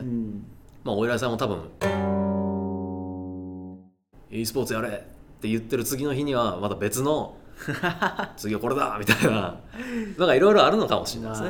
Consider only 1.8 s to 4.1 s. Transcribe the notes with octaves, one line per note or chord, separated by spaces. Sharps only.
F#2 G3